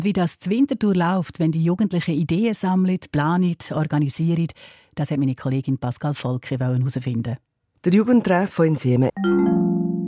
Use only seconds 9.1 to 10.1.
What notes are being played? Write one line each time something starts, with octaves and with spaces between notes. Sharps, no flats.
G3
F4
C#4
A3
F3